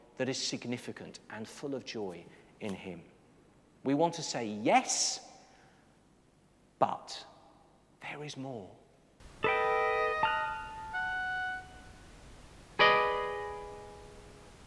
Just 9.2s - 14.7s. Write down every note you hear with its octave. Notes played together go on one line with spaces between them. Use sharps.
A4 B4 D#5 G5
A5 F6 F#6
F#5
G#4 B4 D5 D#5